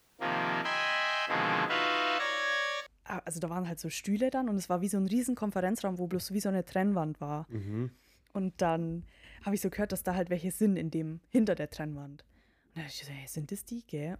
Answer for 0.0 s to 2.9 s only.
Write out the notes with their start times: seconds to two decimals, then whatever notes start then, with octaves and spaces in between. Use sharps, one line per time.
0.21 C3 D#3 F3 A#3
0.64 D#5 E5 G5 G#5 B5 C6
1.29 B2 D3 D#3 F3 G#3 C4
1.69 D#4 F4 F#4 B4 E5 F5
2.19 C#5 D5 G#6 A#6